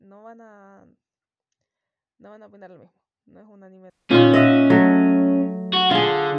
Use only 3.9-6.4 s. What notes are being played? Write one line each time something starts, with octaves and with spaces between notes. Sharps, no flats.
A#2 D#3 C#4 F4
D#5 E5 F#5
F#3 A3
F#4
D3 F4 G#4